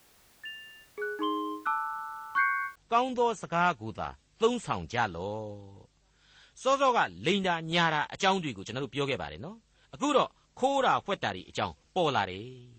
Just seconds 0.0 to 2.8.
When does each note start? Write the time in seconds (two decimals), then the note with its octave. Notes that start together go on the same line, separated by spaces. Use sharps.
0.44 A6 F7
0.98 G#4 F#6
1.19 D#4 G#4 C6 G7
1.66 A5 D6 E6 F#6
2.35 C#6 F#6 G6 C7 C#7